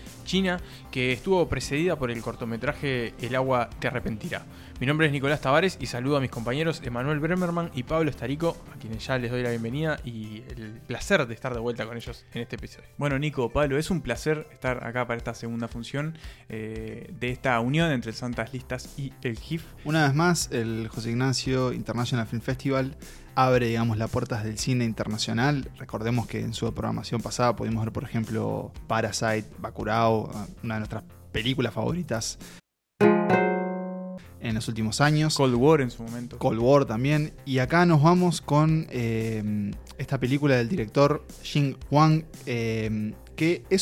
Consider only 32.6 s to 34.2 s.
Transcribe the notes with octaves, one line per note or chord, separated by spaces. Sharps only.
F3 G#3
F#3 C5